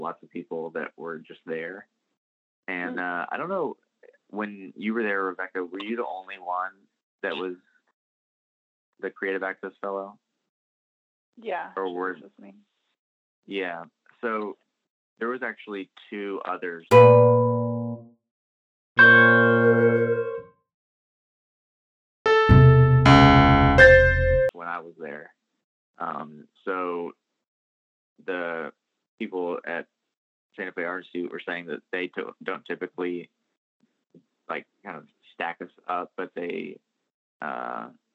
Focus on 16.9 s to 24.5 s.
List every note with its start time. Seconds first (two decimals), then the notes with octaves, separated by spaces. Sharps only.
16.91 A#2 B4
18.99 A#2 A#4 C5 C#5 G6
22.26 A4
22.49 E1 C3
23.05 C#2
23.78 C5 G6 A6